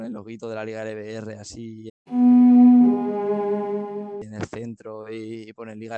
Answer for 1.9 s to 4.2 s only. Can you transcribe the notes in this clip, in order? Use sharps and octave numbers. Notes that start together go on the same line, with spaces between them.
B3
G#3